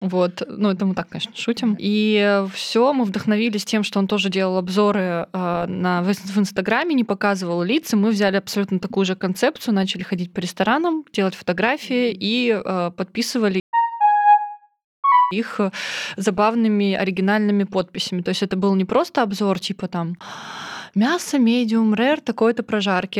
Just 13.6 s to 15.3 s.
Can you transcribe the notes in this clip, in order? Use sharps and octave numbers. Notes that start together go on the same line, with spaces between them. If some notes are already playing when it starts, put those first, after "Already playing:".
A#5
G#5
C#6
B5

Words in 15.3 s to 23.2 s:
их забавными оригинальными подписями. То есть это был не просто обзор типа там мясо медиум рэр такой-то прожарки.